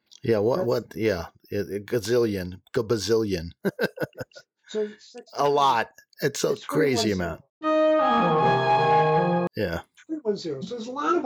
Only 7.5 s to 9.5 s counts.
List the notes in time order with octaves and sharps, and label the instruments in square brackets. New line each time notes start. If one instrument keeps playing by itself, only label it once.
[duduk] D#4 [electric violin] D#5
[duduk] C4 [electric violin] G#5
[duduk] A#3
F3
D#3
[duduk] C3 [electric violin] G#5
[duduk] D#3
F3